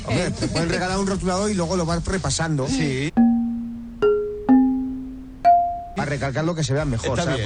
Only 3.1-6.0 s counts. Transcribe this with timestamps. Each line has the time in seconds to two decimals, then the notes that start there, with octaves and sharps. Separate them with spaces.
3.17 A#3
4.02 G#4
4.49 C4
5.45 F5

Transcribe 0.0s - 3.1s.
Hombre, te pueden regalar un rotulador y luego lo vas repasando Sí.